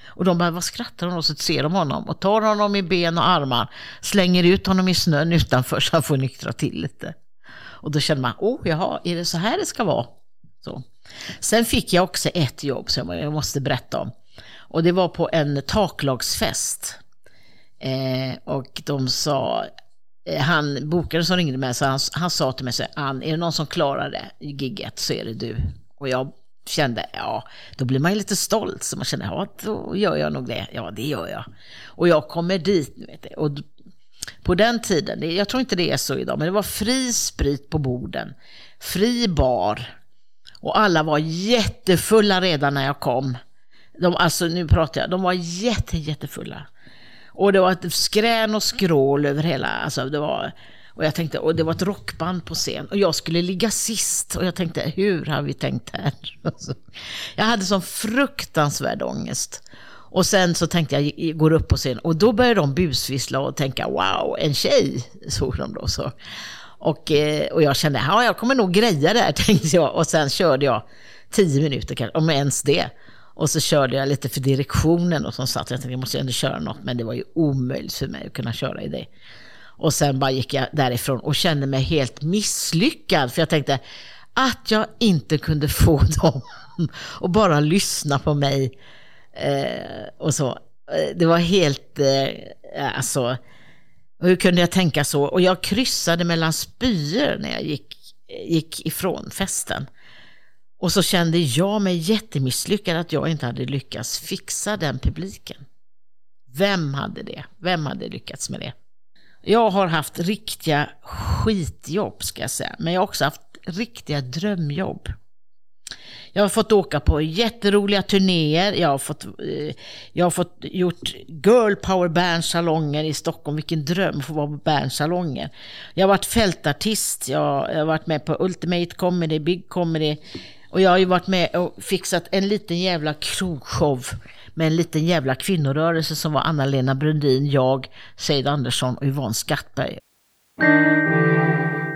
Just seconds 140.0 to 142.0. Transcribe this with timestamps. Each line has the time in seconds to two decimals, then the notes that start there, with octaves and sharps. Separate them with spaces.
140.61 D#3 D4 D#4 G6 A#6 C7
141.05 D3 E3 G4